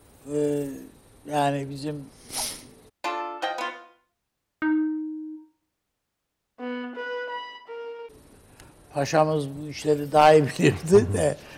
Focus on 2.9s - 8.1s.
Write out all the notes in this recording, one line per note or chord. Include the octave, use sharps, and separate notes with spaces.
D4 F4 A4
F3 D#5 G5
B3 F4
D#4
B3
B4
B5
A#4